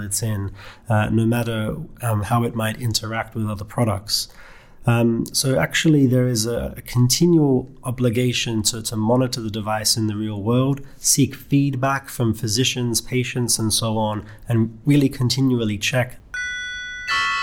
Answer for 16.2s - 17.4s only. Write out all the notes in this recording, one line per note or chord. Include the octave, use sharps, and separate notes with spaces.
F#6 B6
C#6 E6 F6 A6 B6 E7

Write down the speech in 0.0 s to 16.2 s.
it's in, uh, no matter um, how it might interact with other products. Um, so actually, there is a, a, continual obligation to, to monitor the device in the real world, seek feedback from physicians, patients, and so on, and really continually check